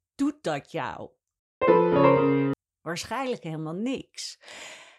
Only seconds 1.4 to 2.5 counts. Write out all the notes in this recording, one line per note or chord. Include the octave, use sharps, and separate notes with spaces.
C5
F3 A4 B4
C#3 C#5
A#4 C5
C#3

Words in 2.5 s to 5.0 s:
Waarschijnlijk helemaal niks.